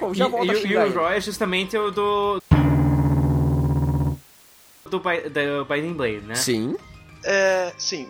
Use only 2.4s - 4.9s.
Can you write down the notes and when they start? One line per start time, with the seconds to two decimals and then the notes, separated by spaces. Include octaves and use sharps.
2.51 D#2 C#3 B3 D4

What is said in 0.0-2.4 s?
já e, volto e a o- e o. Roy é justamente o do,